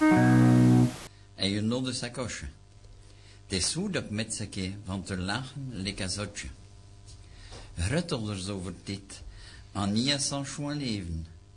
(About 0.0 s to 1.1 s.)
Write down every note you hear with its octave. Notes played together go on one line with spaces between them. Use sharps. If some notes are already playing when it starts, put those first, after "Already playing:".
Already playing: D#4
F#3
B2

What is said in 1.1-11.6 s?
en je nodde sacoche. Het is dat met z'n keer van te lachen lekker zotje. Gruttelders over dit, aan zijn schoon leven.